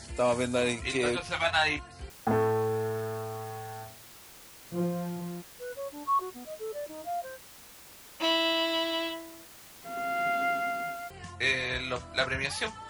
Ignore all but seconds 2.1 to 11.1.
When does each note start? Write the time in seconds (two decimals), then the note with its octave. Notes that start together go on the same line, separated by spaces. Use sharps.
2.27 A2 A3
4.72 F3
5.59 B4
5.76 C#5
5.92 D4
6.06 C#6
6.20 F#4
6.33 B3
6.46 D#5
6.59 A4
6.73 D5
6.87 D#4
7.05 F5
7.22 C5
8.21 E4
9.88 F5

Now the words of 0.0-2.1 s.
Estamos viendo ahí Y que, la otra semana hay